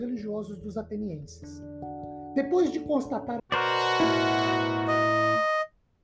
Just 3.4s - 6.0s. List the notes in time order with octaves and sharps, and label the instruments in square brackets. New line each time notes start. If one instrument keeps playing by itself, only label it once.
[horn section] B2 F#4 [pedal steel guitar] A#4 C5 D5
[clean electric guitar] A2 E4
[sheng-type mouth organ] D#5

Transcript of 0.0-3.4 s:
religiosos dos atenienses. Depois de constatar